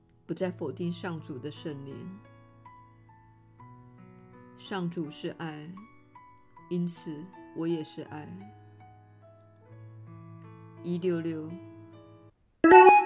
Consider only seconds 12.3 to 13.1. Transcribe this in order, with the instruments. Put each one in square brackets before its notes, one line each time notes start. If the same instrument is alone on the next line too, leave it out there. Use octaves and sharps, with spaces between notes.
[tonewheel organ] E4
[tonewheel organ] F#4 [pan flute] A5
[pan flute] G#5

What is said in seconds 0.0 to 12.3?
不再否定上主的圣灵。上主是爱，因此我也是爱。一六六。